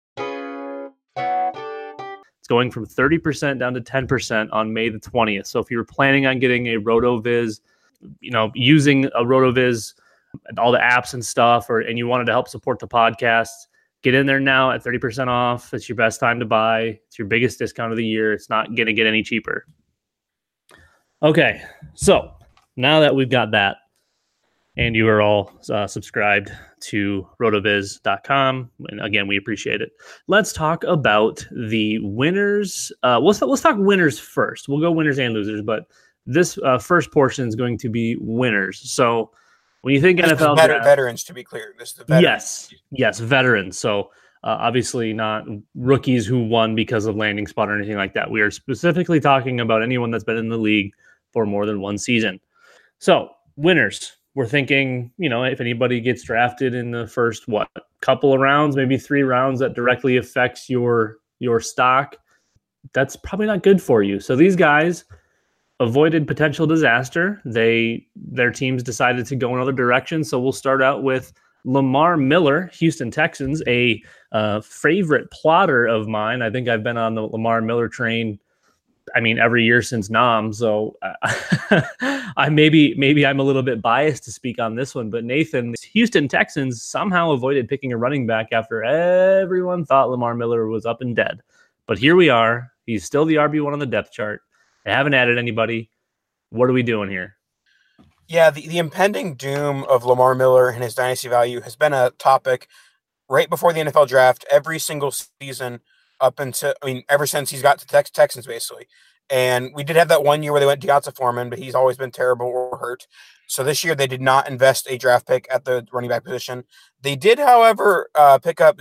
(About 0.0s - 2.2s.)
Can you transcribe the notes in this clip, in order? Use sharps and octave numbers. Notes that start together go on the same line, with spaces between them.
C#4 F4 G#4 B4
B3 E4 C#5 F#5
D4 G4 A4
G4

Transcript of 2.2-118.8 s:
It's going from 30% down to 10% on May the 20th. So if you're planning on getting a RotoViz, you know, using a RotoViz, all the apps and stuff, or and you wanted to help support the podcast, get in there now at 30% off. It's your best time to buy. It's your biggest discount of the year. It's not going to get any cheaper. Okay, so now that we've got that, and you are all uh, subscribed to rotoviz.com and again we appreciate it let's talk about the winners uh, let's, let's talk winners first we'll go winners and losers but this uh, first portion is going to be winners so when you think This nfl draft- veterans, to be clear. This is the veterans. Yes, yes, veterans. So uh, obviously not rookies who won because of landing spot or anything like that. We are specifically talking about anyone that's been in the league for more than one season. So winners, we're thinking, you know, if anybody gets drafted in the first what couple of rounds, maybe three rounds, that directly affects your your stock. That's probably not good for you. So these guys avoided potential disaster. They their teams decided to go another direction. So we'll start out with Lamar Miller, Houston Texans, a uh, favorite plotter of mine. I think I've been on the Lamar Miller train. I mean, every year since Nam. So uh, I maybe maybe I'm a little bit biased to speak on this one. But Nathan, Houston Texans somehow avoided picking a running back after everyone thought Lamar Miller was up and dead. But here we are. He's still the RB one on the depth chart. They haven't added anybody. What are we doing here? Yeah, the, the impending doom of Lamar Miller and his dynasty value has been a topic right before the NFL draft every single season up until, I mean, ever since he's got to Tex- Texans, basically. And we did have that one year where they went D'Onta Foreman, but he's always been terrible or hurt. So this year they did not invest a draft pick at the running back position. They did, however, uh, pick up